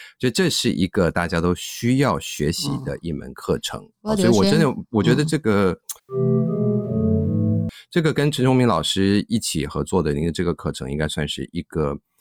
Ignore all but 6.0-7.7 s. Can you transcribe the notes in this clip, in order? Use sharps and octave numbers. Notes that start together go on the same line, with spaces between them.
C3 E3 A3 G4
B2 G#3 G#4
F#2 D3 F#3 A3
G#2 E3 A3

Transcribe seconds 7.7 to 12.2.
这个跟陈崇明老师一起合作的，您的这个课程应该算是一个